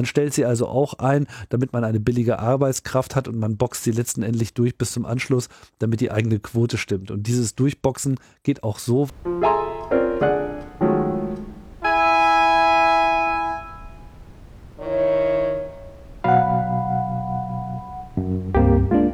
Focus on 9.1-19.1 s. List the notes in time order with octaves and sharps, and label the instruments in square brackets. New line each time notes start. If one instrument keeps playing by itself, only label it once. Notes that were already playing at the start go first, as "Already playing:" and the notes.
[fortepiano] F3
G#4 A4 E5 G#5 A#5 C6
C4 C#4 F4 A#4 D5
D3 G#4 D5 F#5 F#6
D#3 F3 F#3 G#3 A3 C#4
[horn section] E4 E5 G#5
[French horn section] D#3 E4 C#5
[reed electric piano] B2 F#3 F5 [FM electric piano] F#5 B5
[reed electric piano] F#2
[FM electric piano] C#2 G2 C4 [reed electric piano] A#3 G4
[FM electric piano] G#3 A#3 D4 [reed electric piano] F4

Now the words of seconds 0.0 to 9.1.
stellt sie also auch ein, damit man eine billige Arbeitskraft hat und man boxt sie letztendlich durch bis zum Anschluss, damit die eigene Quote stimmt. Und dieses Durchboxen geht auch so